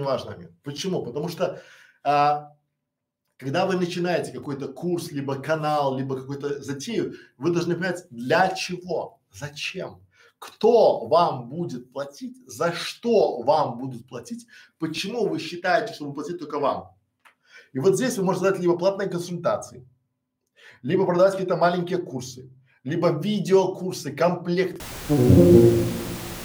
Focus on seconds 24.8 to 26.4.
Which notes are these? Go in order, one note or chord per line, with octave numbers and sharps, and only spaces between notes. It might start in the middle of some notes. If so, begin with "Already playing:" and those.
D3
B2
F#2
F3
A#2